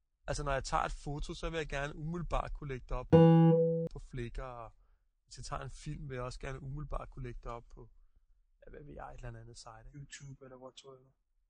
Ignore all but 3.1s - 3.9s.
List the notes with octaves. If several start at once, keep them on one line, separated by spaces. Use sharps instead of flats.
E3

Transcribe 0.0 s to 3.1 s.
Altså når jeg tager et foto, så vil jeg gerne umiddelbart kunne lægge det op